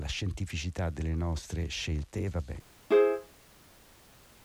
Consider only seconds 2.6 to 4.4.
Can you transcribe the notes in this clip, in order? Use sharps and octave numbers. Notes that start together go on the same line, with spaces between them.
E4 G#4 C5